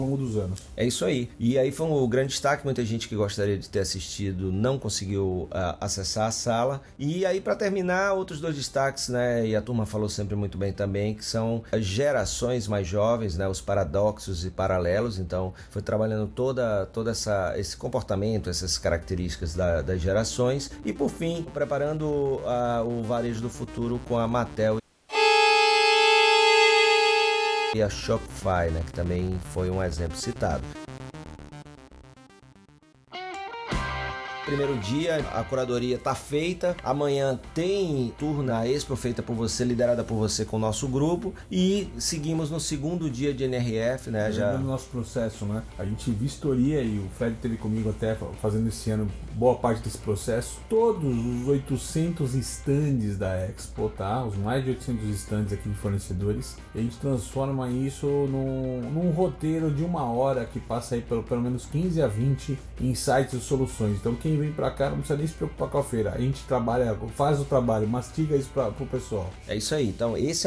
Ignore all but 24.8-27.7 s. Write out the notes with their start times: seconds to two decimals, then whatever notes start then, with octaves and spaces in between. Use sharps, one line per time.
25.12 G#4 A4